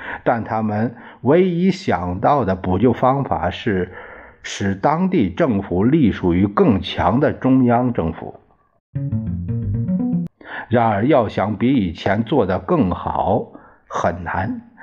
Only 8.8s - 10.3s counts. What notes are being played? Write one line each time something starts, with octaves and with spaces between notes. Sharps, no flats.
C#3
A2
F2
A#2
G1
A#2
F#3
B3
F3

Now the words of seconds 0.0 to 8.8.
但他们唯一想到的补救方法是使当地政府隶属于更强的中央政府。